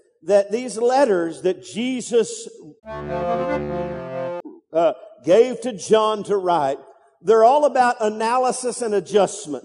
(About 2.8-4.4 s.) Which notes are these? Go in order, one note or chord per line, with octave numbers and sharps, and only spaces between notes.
D2 A3
F3 A3
D2 A#3
C4
D2 D4
F3
C3
F3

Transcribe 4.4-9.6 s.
uh, gave to John to write, they're all about analysis and adjustment.